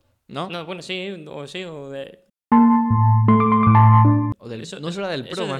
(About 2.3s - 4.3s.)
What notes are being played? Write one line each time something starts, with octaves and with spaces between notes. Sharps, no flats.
A#3 A5 C6
A2
A3 C6
D6
C6
A2 D6
A5 C6
D4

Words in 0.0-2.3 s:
¿no? No, bueno, sí, o sí, o de.